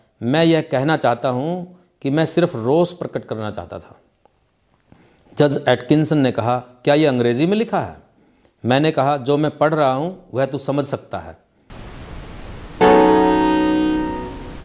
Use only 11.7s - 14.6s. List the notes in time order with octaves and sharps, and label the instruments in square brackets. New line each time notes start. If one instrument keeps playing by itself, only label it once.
[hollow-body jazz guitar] F#3 A3 B3 [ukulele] C#4 G#4 A4 [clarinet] D#4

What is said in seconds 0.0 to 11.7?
मैं यह कहना चाहता हूँ कि मैं सिर्फ़ रोष प्रकट करना चाहता था। जज एटकिंसन ने कहा, क्या यह अंग्रेज़ी में लिखा है? मैंने कहा, जो मैं पढ़ रहा हूँ, वह तू समझ सकता है।